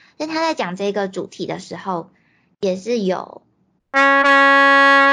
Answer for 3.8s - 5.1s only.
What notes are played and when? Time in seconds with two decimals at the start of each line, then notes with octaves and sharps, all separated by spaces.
3.95 C#4
4.25 C#4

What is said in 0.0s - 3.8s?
那他在讲这个主题的时候，也是有